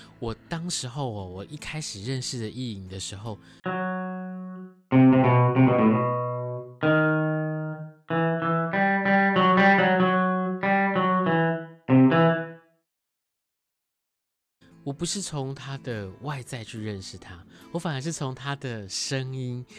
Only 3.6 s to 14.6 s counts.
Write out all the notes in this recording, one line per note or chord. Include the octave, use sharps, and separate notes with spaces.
F#3
C3
C3
B2
C3
B2
A2
B2
D#3
E3
E3
G3
G3
F#3
G3
F#3
F#3
G3
F#3
E3
C3
E3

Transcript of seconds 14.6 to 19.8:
我不是从他的外在去认识他，我反而是从他的声音，